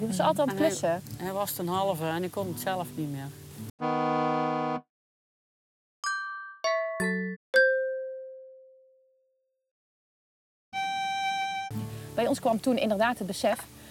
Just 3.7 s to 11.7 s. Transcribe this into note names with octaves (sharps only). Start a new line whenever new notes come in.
D#3 B3
D6 G6
E5 C#6 B6
F#3 A4 A6 B6
C5 G6
G5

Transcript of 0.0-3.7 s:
Die was altijd aan het hij- klussen. Hij was ten halve en ik kon het zelf niet meer.